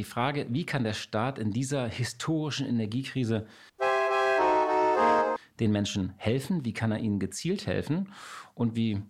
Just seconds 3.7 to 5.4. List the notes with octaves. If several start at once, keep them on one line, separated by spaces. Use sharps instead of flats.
G4 C5 E5 G#5
G4 C5 E5 G#5
D#4 F#4 A4
D#4 F#4 A4
A#3 D#4 G#4 C5